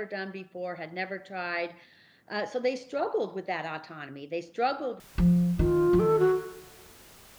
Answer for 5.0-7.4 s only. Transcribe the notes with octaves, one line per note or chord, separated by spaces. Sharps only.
F3
D#3 F4
F3
D#3 A4
F#4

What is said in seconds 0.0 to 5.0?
done before, had never tried. Uh, so they struggled with that autonomy. They struggled